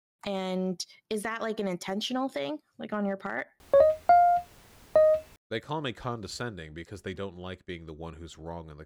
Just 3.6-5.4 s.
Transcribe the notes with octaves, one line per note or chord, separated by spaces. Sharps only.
C#5
D#5
F5
D#5